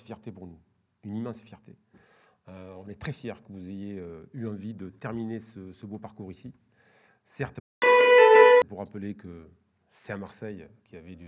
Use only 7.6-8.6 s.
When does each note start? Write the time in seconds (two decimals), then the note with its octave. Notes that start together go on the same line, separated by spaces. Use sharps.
7.83 B4
8.01 B4
8.18 A4
8.36 B4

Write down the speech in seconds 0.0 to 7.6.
fierté pour nous. Une immense fierté. on est très fiers que vous ayez eu envie de terminer ce beau parcours ici. Certes,